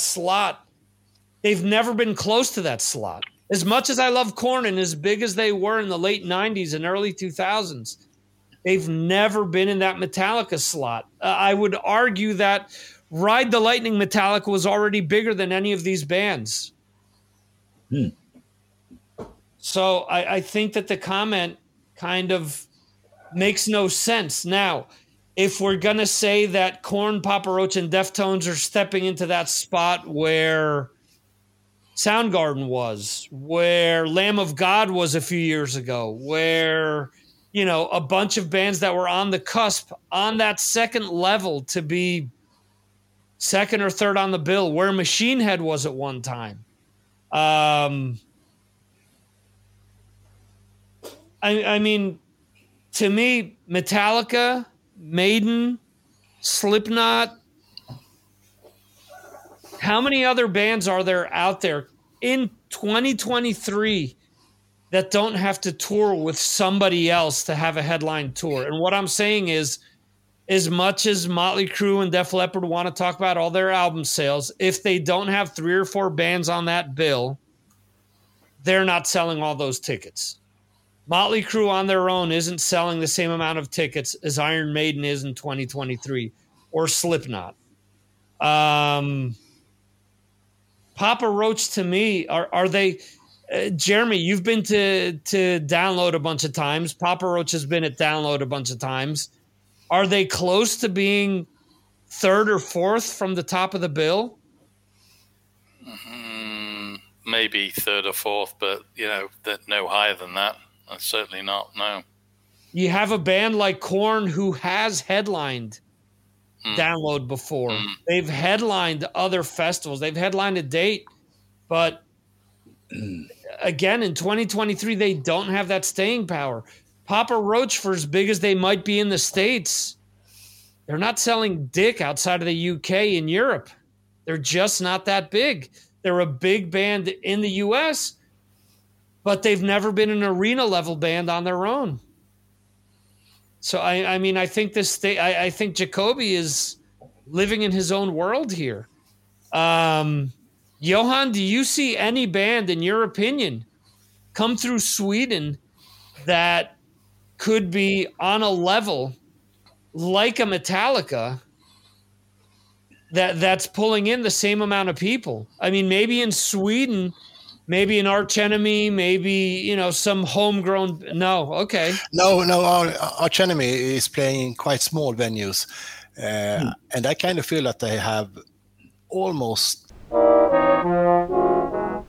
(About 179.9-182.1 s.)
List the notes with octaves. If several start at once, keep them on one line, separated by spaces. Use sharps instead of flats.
A#3 D#4 E4 G4 A#4 D5
D#2 E3 C4 D#4 C#5
F3
A2 E3 G#3 C#4 F4 F#4
C#2 B2 E3 F#3 G#3